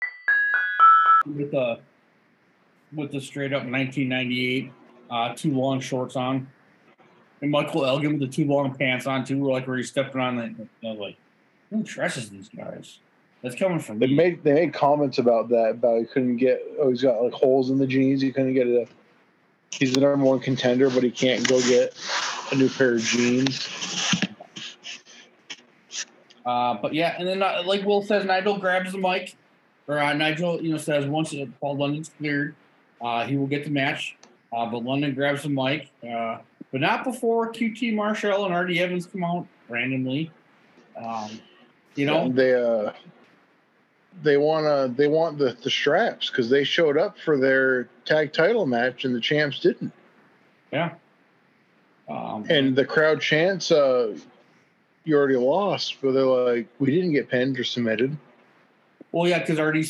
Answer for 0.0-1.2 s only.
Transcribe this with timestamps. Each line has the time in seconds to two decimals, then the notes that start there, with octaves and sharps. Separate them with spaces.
0.02 B6
0.28 G#6
0.54 F#6
0.80 E6
1.06 E6